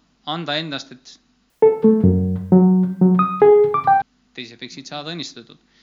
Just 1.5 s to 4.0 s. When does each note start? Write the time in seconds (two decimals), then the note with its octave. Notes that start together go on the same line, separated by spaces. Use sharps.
1.62 A4
1.84 A3
2.04 F#2
2.52 F#3
3.01 F#3
3.19 D#6
3.42 G#4
3.74 D6
3.87 G5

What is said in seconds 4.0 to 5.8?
teised võiksid saada õnnistatud.